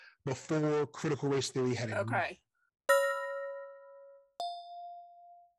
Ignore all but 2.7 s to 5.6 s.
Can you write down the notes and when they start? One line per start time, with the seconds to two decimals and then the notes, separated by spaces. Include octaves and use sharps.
2.89 C#5 B5 E6 F6 A#6
4.40 F5